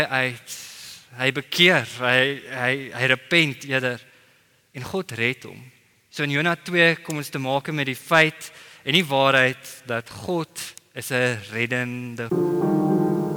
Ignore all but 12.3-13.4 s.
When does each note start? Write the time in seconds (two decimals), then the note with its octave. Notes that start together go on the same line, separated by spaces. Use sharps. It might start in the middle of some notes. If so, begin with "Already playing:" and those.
12.31 D3 F3
12.60 D#3 G3
12.90 F3 G#3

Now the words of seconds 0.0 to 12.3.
uit hy bekeer. Hy hy hy repent eerder en God red hom. So in Jona 2 kom ons te maak met die feit en die waarheid dat God is 'n reddende